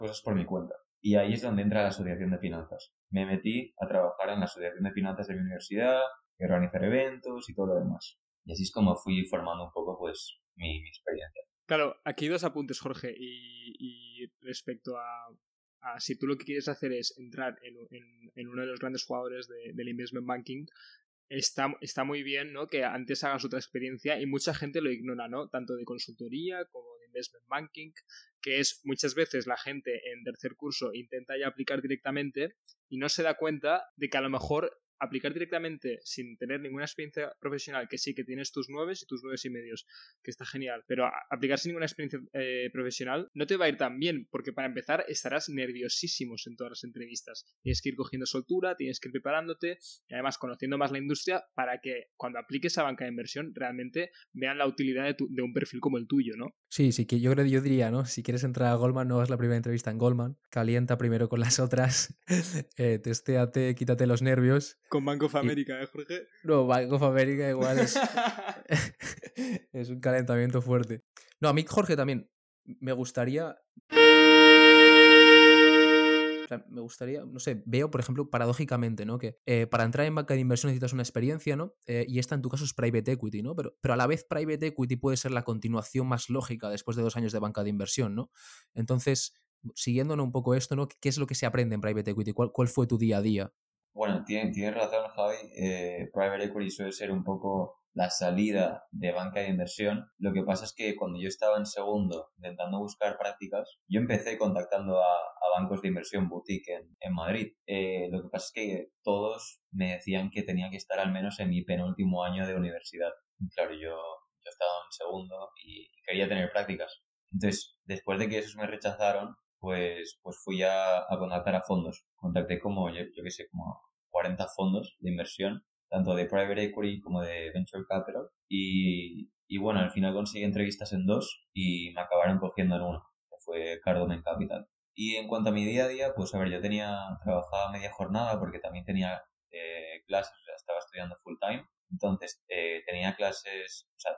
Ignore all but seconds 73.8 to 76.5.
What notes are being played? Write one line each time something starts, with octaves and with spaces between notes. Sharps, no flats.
D#4 A#4